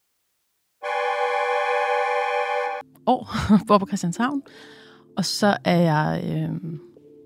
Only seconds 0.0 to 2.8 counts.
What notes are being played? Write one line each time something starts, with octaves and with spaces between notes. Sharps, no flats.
B4 D5 G5 G#5 C6 C#6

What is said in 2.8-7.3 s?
år, bor på Christianshavn, og så er jeg øhm,